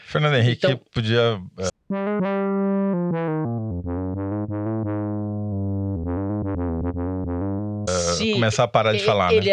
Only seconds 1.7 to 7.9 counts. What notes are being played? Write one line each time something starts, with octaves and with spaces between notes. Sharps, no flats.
G3
G#3
F#3
G3
F3
E3
D#3
A#2
A2
F2
F2
F#2
G2
G#2
G#2
A2
G#2
G2
E2
F2
G2
G#2
G2
F2
E2
F2
F2
F#2
F2
G2
G#2